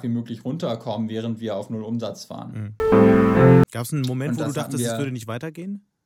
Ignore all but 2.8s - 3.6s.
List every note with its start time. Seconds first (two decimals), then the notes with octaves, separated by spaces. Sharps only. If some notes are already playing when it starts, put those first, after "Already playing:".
Already playing: A4
2.92 A2 G3 C4
3.34 C3 F3 C4 A4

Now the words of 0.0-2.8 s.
wie möglich runterkommen, während wir auf Null Umsatz fahren. Mhm.